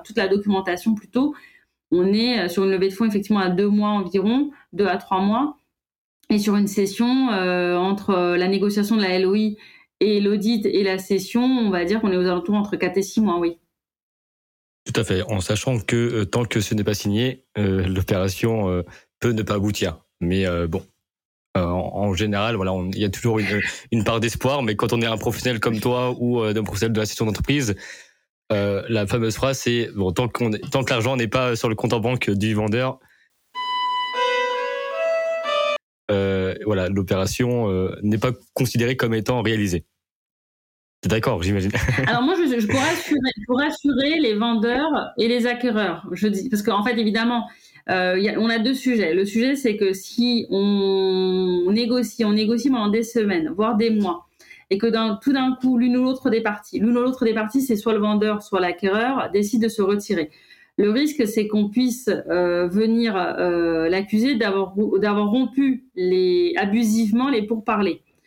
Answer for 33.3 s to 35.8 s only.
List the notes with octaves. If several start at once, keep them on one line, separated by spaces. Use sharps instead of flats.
B5
B4 C5
C#5
E5
D5 D#5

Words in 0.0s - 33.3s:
toute la documentation plutôt, on est sur une levée de fonds effectivement à deux mois environ, deux à trois mois, et sur une session entre la négociation de la LOI et l'audit et la session, on va dire qu'on est aux alentours entre quatre et six mois, oui. Tout à fait, en sachant que tant que ce n'est pas signé, l'opération peut ne pas aboutir. Mais bon, euh, en, général, voilà, il y a toujours une, part d'espoir, mais quand on est un professionnel comme toi ou euh, un professionnel de la session d'entreprise, euh, la fameuse phrase c'est bon tant que l'argent n'est pas sur le compte en banque du vendeur,